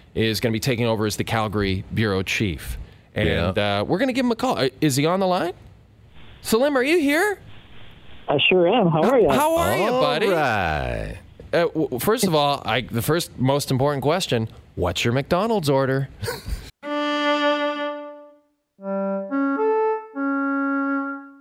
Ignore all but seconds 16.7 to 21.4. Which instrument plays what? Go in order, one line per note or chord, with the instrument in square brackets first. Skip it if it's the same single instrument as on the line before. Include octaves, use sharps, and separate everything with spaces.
[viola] D4
[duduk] G3
C#4
A4
C#4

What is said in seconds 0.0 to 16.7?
is going to be taking over as the Calgary bureau chief, and uh, we're going to give him a call. Uh, Is he on the line? Salim, are you here? I sure am. How are you? How are you, buddy? right. Uh, w- first of all, I, the first most important question: What's your McDonald's order?